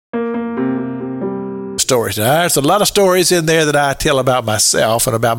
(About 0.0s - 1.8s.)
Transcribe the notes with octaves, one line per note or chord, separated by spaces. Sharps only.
A#3
A#3
C3
C3
C3
G3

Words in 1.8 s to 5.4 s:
stories. Now, there's a lot of stories in there that I tell about myself and about